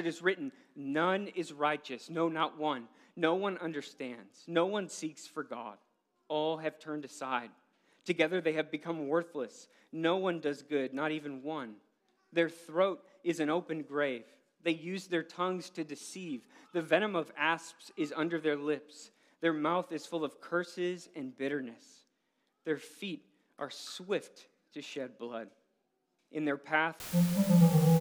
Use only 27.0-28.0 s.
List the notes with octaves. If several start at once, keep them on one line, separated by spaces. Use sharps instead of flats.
F3
G3
F3
E3
D#3
E3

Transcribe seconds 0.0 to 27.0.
it is written, none is righteous, no, not one. No one understands, no one seeks for God. All have turned aside. Together they have become worthless. No one does good, not even one. Their throat is an open grave. They use their tongues to deceive. The venom of asps is under their lips. Their mouth is full of curses and bitterness. Their feet are swift to shed blood. In their path